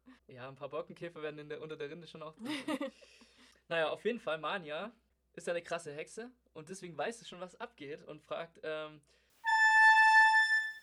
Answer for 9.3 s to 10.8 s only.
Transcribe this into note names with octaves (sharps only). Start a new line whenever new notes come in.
A5 A6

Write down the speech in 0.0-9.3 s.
Ja, ein paar Borkenkäfer werden in der, unter der Rinde schon auch drin. naja, auf jeden Fall, Mania ist eine krasse Hexe und deswegen weiß sie schon, was abgeht und fragt, ähm,